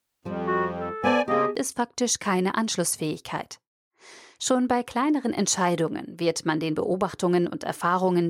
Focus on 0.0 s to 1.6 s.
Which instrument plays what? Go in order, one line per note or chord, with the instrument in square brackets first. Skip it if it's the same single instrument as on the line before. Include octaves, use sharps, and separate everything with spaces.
[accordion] F2 [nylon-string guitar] F3 G3
[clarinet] F#4
A4
[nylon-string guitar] B3 C5 A5 [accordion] D5 G#5
[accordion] C#3 A#3 C4 [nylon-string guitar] G4 G#4 [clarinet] D#5